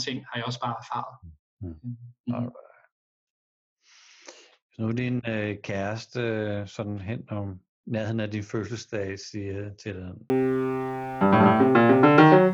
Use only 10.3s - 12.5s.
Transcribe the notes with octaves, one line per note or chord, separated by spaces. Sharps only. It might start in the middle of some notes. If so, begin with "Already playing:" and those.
Already playing: C3
G2
A2
G2
A2
C3
A#2
C3
D3
D#3
F#3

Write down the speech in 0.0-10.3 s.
ting, har jeg også bare erfaret. Mm. Mm. mm. Hvis nu din øh, kæreste sådan hen om nærheden af din fødselsdag siger til dig,